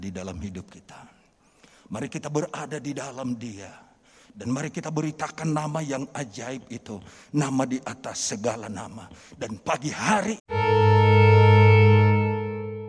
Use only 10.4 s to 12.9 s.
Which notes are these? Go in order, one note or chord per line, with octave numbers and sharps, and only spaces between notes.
G#2 A4 A#4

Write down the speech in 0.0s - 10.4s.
di dalam hidup kita. Mari kita berada di dalam Dia. Dan mari kita beritakan nama yang ajaib itu. Nama di atas segala nama. Dan pagi hari